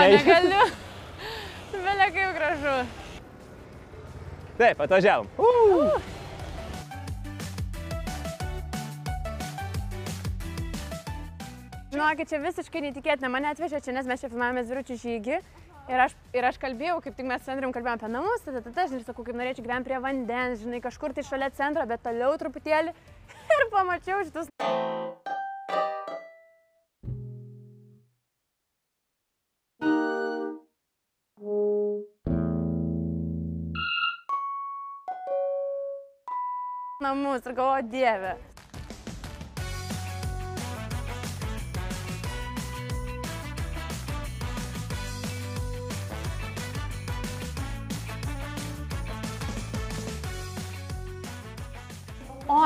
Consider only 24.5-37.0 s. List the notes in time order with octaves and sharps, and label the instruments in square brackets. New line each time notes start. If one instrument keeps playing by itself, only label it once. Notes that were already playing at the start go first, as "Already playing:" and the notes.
[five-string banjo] E3 F#3 A3 B3 C4
G5
B3 G4 B4 D5 D#5
E5
[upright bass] B2 G#3
[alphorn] A#3 [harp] D#4 A#5 [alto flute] G4 [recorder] F#6
[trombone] G#3
[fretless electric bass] E2 A2
[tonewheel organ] E6 F6
[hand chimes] C#6
F#5
C#5
B5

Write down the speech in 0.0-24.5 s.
Ne- negaliu. Vėlia kaip gražu. Taip, atvažiavom. Uh! Žinokit, čia visiškai netikėtina. Mane atvežė čia, nes mes čia filmavome dviračių žygį. Ir aš, ir aš kalbėjau, kaip tik mes su Andrium kalbėjome apie namus, tada, tada, žinai, sakau, kaip norėčiau gyventi prie vandens, žinai, kažkur tai šalia centro, bet toliau truputėlį. Ir pamačiau šitus